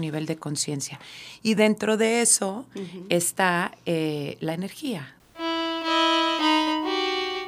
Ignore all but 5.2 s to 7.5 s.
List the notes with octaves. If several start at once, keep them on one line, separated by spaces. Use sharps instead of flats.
E4
E4 D#5
D#4 B5
F#4 G4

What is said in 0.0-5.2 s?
nivel de conciencia. Y dentro de eso está eh, la energía,